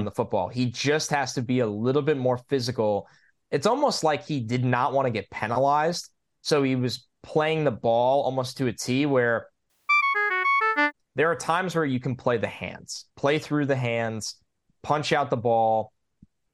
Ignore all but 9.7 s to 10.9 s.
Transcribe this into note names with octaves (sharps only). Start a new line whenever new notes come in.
D6
C#6
G#4
F#4
C#6
A4
D4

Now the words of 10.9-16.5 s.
there are times where you can play the hands, play through the hands, punch out the ball,